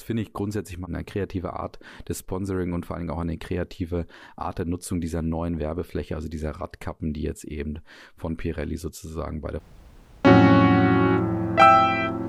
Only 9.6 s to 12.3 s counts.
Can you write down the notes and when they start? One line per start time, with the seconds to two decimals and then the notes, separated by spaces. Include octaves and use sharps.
10.25 F2 A2 F#3 C#4 F#4
11.58 E5 G5 E6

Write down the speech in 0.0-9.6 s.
finde ich grundsätzlich mal eine kreative Art des Sponsoring und vor allen Dingen auch eine kreative Art der Nutzung dieser neuen Werbefläche, also dieser Radkappen, die jetzt eben von Pirelli sozusagen bei der